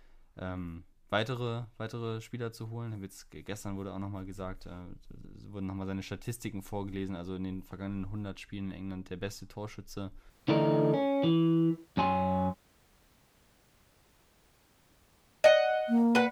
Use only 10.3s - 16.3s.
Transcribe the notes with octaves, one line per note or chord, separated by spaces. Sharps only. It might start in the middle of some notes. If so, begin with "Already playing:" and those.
D3 E3 A3 D4 D#4 A#4
C#4
E3
F#2 C#4 G#5 C6
D#5 F#5
A#3
B4 F#5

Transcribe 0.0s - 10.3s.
ähm, weitere, weitere Spieler zu holen. Jetzt, gestern wurde auch nochmal gesagt, äh, wurden nochmal seine Statistiken vorgelesen. Also in den vergangenen 100 Spielen in England der beste Torschütze